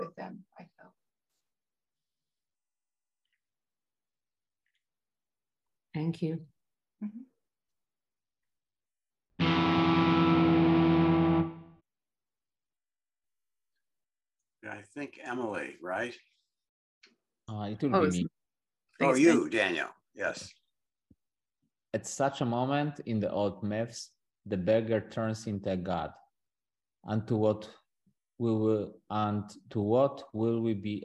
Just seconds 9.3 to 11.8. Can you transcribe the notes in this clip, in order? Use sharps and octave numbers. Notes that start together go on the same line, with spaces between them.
F2 E3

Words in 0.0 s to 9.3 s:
with them, I felt. Thank you.